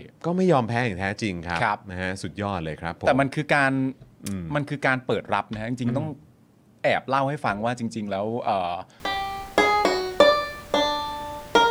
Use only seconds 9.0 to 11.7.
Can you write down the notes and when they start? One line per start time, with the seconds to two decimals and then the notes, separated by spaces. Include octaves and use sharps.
9.05 G4
9.58 G#4
9.85 F#4
10.20 D5
10.74 D4
11.55 A#4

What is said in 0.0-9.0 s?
ก็ไม่ยอมแพ้อย่างแท้จริงครับครับ นะฮะสุดยอดเลยครับผ แต่มันคือการอืมมันคือการเปิดรับนะฮะจริงๆต้องแอบเล่าให้ฟังว่าจริง ๆ แล้วเอ่อ